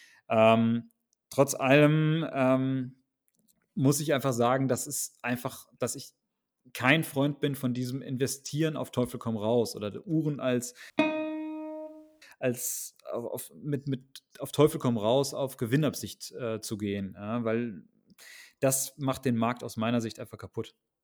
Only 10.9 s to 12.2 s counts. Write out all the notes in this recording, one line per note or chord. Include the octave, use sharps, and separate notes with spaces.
D#4